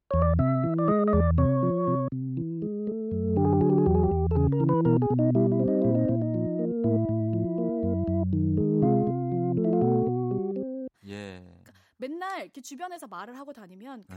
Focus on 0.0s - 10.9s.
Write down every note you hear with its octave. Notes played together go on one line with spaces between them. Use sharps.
E2 C#5
D5
C3 E5
E3
D5
G#3 D#5
D#5
E2 D5
C3 C#5
F3
C3
C3
E3
G#3
A3
F#2
D3 G4
G#4
G4
F#3 G#4
G4
G#4
E2 G4
G#4
G4
E2
A4
C#3 G#4
A#4
E3
B4
B2 A#4
G#4
B2
D#4
G3 E4
E4
C4
D#4
A#2 E4
D#4
A#2 E4
D#4
F3
A#3
A2 E4
A2
F3
A#3
F#2
F#2
D#3
G#3
C3 F4
C3
F3
A3
E4
F4
B2 F#4
B2
G3
C4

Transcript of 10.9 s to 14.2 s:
예. 맨날 이렇게 주변에서 말을 하고 다니면 네.